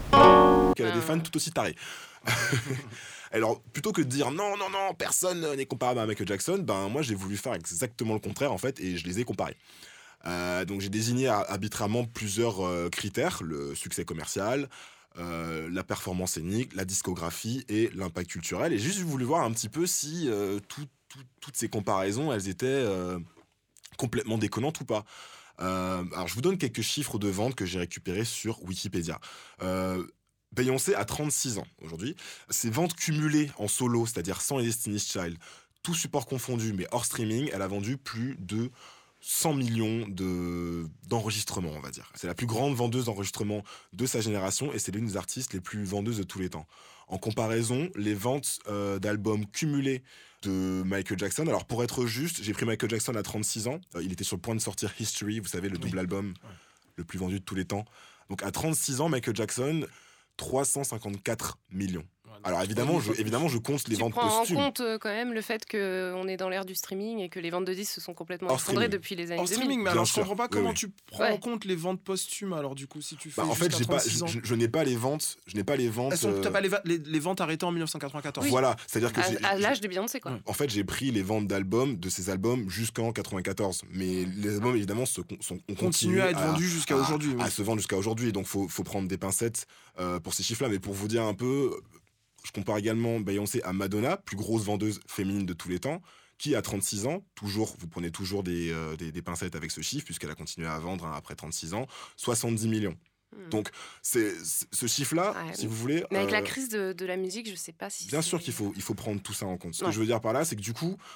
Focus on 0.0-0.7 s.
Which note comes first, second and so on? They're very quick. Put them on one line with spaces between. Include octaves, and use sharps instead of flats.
C#4 A#3 D4 F#3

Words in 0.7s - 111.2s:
qu'elle a Ah. des fans tout aussi tarés. Alors, plutôt que de dire non, non, non, personne n'est comparable à Michael Jackson, ben moi j'ai voulu faire exactement le contraire en fait et je les ai comparés. Euh, donc j'ai désigné ar- arbitrairement plusieurs euh, critères le succès commercial, euh, la performance scénique, la discographie et l'impact culturel. Et j'ai juste voulu voir un petit peu si tout- tout- toutes ces comparaisons, elles étaient complètement déconnantes ou pas. Alors, je vous donne quelques chiffres de vente que j'ai récupérés sur Wikipédia. Beyoncé a 36 ans aujourd'hui. Ses ventes cumulées en solo, c'est-à-dire sans Destiny's Child, tout support confondu, mais hors streaming, elle a vendu plus de 100 millions de- d'enregistrements, on va dire. C'est la plus grande vendeuse d'enregistrements de sa génération et c'est l'une des artistes les plus vendeuses de tous les temps. En comparaison, les ventes euh, d'albums cumulés de Michael Jackson, alors pour être juste, j'ai pris Michael Jackson à 36 ans, Euh, il était sur le point de sortir History, vous savez, le double album le plus vendu de tous les temps. Donc à 36 ans, Michael Jackson, 354 millions. Alors évidemment, je, évidemment, je compte les tu ventes prends en posthumes. compte euh, quand même le fait qu'on est dans l'ère du streaming et que les ventes de disques se sont complètement Hors effondrées streaming. depuis les années En 2000. streaming, mais Bien alors je sûr. comprends pas comment oui. tu prends Ouais. en compte les ventes posthumes alors du coup si tu fais Bah, en fait, jusqu'à j'ai pas, 36 ans. je, je n'ai pas les ventes, je n'ai pas les ventes. Elles sont- euh, T'as pas les, va- les- les ventes arrêtées en 1994. Voilà, c'est-à-dire que À, j'ai- à l'âge de Beyoncé, quoi. En fait, j'ai pris les ventes d'albums de ces albums jusqu'en 94. Mais les albums, évidemment, se, sont, continué à être vendus jusqu'à aujourd'hui. À se vendre jusqu'à aujourd'hui. Donc, faut, faut prendre des pincettes euh, pour ces chiffres-là. Mais pour vous dire un peu, je compare également Beyoncé à Madonna, plus grosse vendeuse féminine de tous les temps, qui a 36 ans, toujours, vous prenez toujours des, euh, des, des pincettes avec ce chiffre, puisqu'elle a continué à vendre hein, après 36 ans, 70 millions. Donc, c'est ce chiffre-là, Hmm. Ouais, si vous voulez. Mais avec la euh, crise de, de la musique, je sais pas si. Bien sûr qu'il faut, il faut prendre tout ça en compte. Ce Ouais. que je veux dire par là, c'est que du coup,